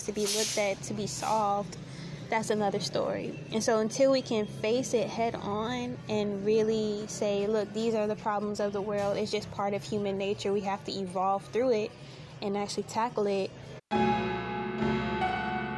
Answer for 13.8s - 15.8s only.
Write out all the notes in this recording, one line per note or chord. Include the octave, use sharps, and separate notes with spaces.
C#2 B2 F#3 A3 G#5
C#2 B2 F#3 A3
F#5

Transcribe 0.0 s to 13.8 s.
to be looked at to be solved that's another story. And so until we can face it head on and really say look these are the problems of the world it's just part of human nature we have to evolve through it and actually tackle it